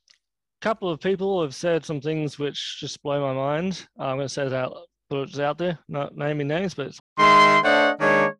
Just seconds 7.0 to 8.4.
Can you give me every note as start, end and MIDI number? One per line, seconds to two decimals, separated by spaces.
7.19 7.57 51
7.19 7.57 56
7.19 7.57 76
7.19 7.57 84
7.63 7.90 57
7.63 7.90 62
7.63 7.90 72
7.63 7.90 73
7.63 7.90 75
7.63 7.90 78
8.00 8.25 51
8.00 8.25 56
8.00 8.25 58
8.00 8.25 62
8.00 8.25 73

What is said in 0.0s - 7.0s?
couple of people have said some things which just blow my mind. I'm going to say it out, put it out there, not naming names, but it's